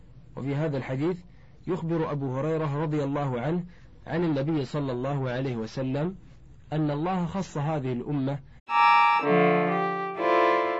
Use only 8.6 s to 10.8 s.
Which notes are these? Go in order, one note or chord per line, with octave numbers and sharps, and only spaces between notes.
G#5 A#5 D6 E6
D3 F3 A3
G4
E4 F4 A4 C5 D5